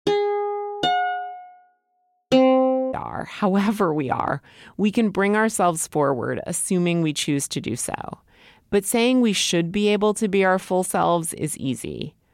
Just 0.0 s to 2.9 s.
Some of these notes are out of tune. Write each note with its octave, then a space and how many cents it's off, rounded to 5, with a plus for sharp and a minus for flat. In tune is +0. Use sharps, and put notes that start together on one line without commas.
G#4 -20
F#5 -35
C4 -5